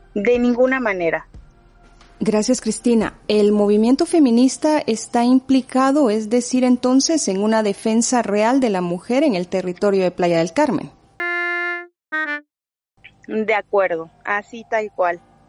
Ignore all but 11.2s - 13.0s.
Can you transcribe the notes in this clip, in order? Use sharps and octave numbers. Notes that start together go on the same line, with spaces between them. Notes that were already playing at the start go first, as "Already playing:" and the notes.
Already playing: F4
D#4
D4